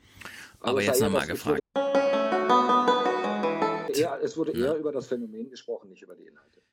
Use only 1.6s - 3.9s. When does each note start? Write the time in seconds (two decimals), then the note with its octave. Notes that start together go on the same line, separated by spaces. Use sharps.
1.76 C#4
1.95 C#4
2.13 A3
2.32 F#4
2.50 B3
2.69 B3
2.88 B4
3.05 F#4
3.24 G#3
3.43 E3
3.62 A4